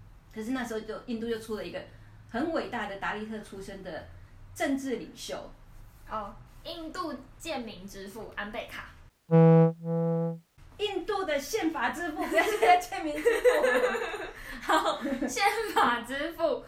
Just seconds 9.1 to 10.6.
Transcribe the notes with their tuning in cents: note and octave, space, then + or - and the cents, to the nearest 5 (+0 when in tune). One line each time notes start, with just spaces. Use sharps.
E3 -10
E3 +10